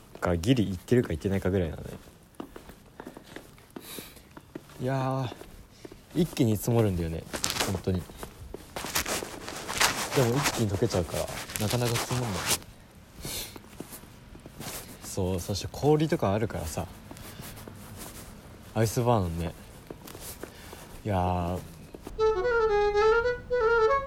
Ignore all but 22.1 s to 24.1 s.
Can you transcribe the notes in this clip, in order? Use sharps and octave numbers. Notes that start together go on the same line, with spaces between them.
A4
F#4
B4
A#4
A4
G#4
G#4
A4
A#4
B4
B4
A4
A#4
A4
C#5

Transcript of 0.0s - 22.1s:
下ギリいってるかいってないかぐらいなんで。いや一気に積もるんだよね。本当に。でも一気に溶けちゃうからなかなか積もんない。そうそして氷とかあるからさ。アイスバーンね。いや